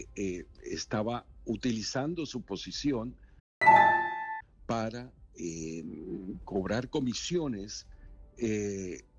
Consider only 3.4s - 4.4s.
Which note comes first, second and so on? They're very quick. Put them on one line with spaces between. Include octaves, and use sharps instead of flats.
B6 A5 G#5 A6